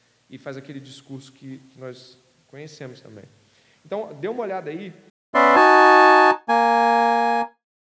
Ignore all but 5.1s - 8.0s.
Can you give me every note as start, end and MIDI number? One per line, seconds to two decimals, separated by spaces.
5.34 5.56 59
5.34 5.56 61
5.34 5.56 71
5.34 5.56 74
5.34 5.56 76
5.34 5.56 84
5.56 6.31 63
5.56 6.31 66
5.56 6.31 80
5.56 6.31 81
6.49 7.41 58
6.49 7.41 80